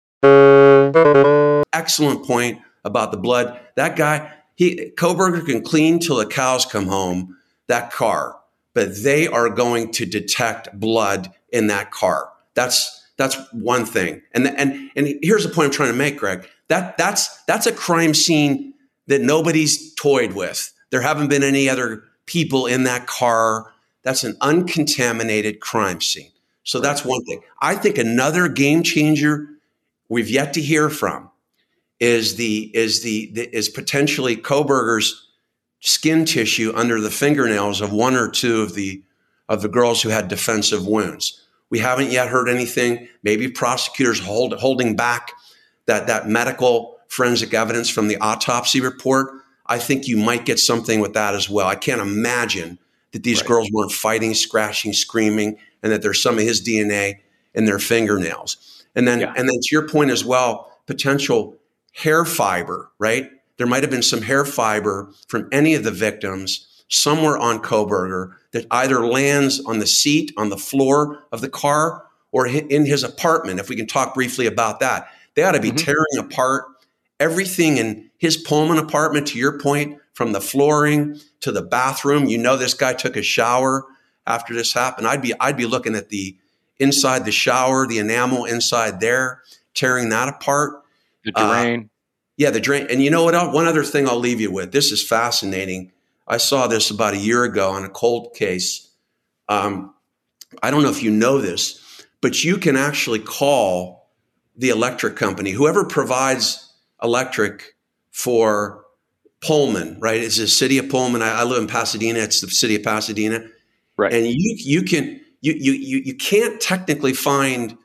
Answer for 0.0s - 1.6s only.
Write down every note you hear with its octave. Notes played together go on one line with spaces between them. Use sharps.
C#3
E3
D3
C#3
D3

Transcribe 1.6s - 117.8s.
Excellent point about the blood. That guy, he Kohberger can clean till the cows come home that car, but they are going to detect blood in that car. That's that's one thing. And, and, and here's the point I'm trying to make, Gregg. That, that's, that's a crime scene that nobody's toyed with. There haven't been any other people in that car. That's an uncontaminated crime scene. So that's one thing. I think another game changer we've yet to hear from is the is the, the is potentially Kohberger's skin tissue under the fingernails of one or two of the of the girls who had defensive wounds. We haven't yet heard anything. Maybe prosecutors hold, holding back that, that medical forensic evidence from the autopsy report. I think you might get something with that as well. I can't imagine that these right. girls weren't fighting, scratching, screaming, and that there's some of his DNA in their fingernails. And then, yeah. and then to your point as well, potential hair fiber, right? There might have been some hair fiber from any of the victims somewhere on Kohberger that either lands on the seat, on the floor of the car, or in his apartment, if we can talk briefly about that. They ought to be mm-hmm. tearing apart everything in his Pullman apartment, to your point, from the flooring to the bathroom. You know, this guy took a shower after this happened, I'd be I'd be looking at the inside the shower, the enamel inside there, tearing that apart. The drain. Uh, yeah, the drain. And you know what? One other thing I'll leave you with. This is fascinating. I saw this about a year ago on a cold case. Um, I don't know if you know this, but you can actually call the electric company, whoever provides electric for Pullman, right? It's the city of Pullman. I, I, live in Pasadena. It's the city of Pasadena, right? And you you can you you you you can't technically find